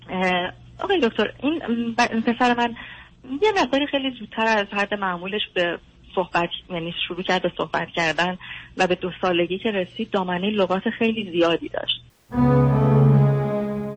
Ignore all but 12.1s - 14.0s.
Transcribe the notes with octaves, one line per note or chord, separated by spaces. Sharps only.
C#2 C#3 B3
A3
G#3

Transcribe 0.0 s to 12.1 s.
آقای دکتر این پسر من یه مقداری خیلی زودتر از حد معمولش به صحبت یعنی شروع کرد به صحبت کردن و به دو سالگی که رسید دامنه لغات خیلی زیادی داشت.